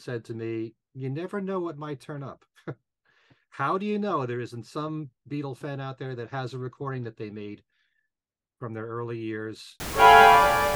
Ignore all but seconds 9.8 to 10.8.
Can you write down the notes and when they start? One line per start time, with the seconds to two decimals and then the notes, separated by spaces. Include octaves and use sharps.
9.96 A4 C#5 F5 G5 G#5 B5
10.30 D5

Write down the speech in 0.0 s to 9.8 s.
said to me, You never know what might turn up. How do you know there isn't some Beatle fan out there that has a recording that they made from their early years